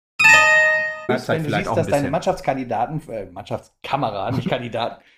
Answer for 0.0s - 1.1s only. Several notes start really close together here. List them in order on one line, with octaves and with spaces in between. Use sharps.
D#6 A5 A#5 D#5